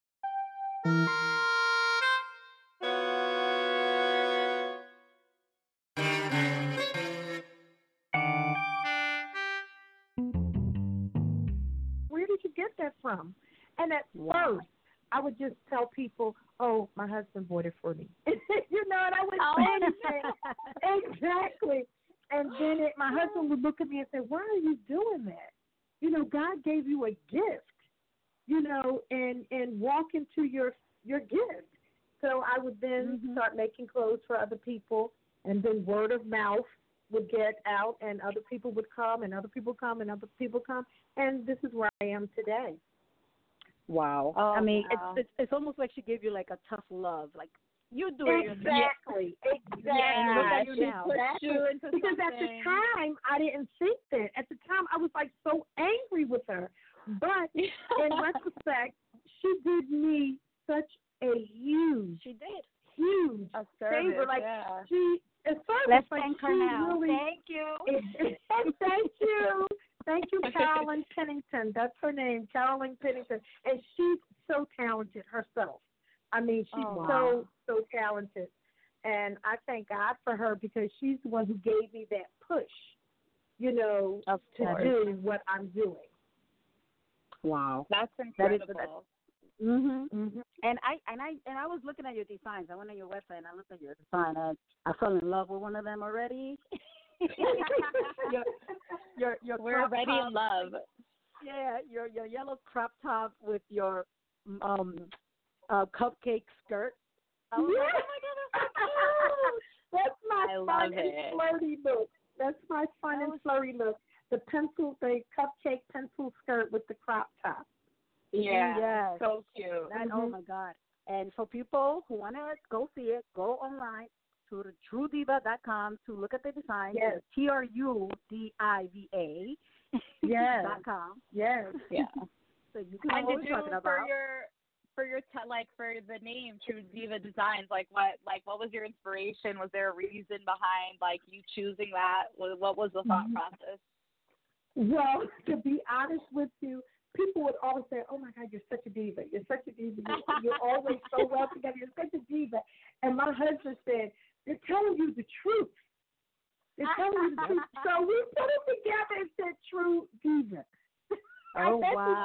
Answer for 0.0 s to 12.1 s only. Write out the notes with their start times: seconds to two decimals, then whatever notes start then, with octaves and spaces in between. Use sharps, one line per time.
0.23 G5
0.85 E3 A#4
1.07 C6
2.01 C5
2.82 B3 F4 F#4 C#5
5.97 D3 D#3 G3
6.29 C#3 C4
6.77 C5 C#5
6.94 E3
8.14 D3 D#3 F#5 D6
8.55 G5
8.84 D4
9.34 G4
10.18 B3
10.34 E2 F3
10.54 F#1 E2 B2 G3
10.75 G2
11.15 G#2 D#3 A#3
11.48 C2